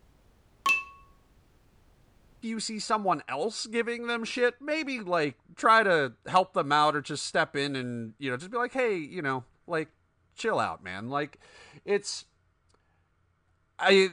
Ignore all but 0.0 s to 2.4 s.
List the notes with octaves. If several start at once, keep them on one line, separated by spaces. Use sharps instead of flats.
C#6 E7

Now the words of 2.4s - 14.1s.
you see someone else giving them shit maybe like try to help them out or just step in and you know just be like hey you know like chill out man. Like it's i